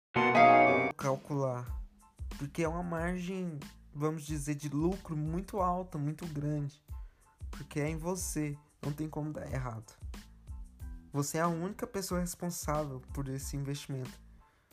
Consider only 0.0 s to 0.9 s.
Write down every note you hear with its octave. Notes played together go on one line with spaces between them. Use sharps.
B2 A#3 F#4 F#5 A5 C6
F#3 D#4 G#4 C#5 E5 F5 G#5
F#2 C3 D6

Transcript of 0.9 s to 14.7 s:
calcular, porque é uma margem, vamos dizer, de lucro muito alta, muito grande, porque é em você, não tem como dar errado. Você é a única pessoa responsável por esse investimento.